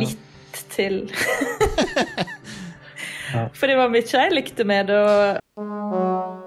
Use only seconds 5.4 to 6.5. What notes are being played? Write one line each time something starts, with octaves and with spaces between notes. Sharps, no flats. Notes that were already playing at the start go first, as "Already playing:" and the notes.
G#3
F#3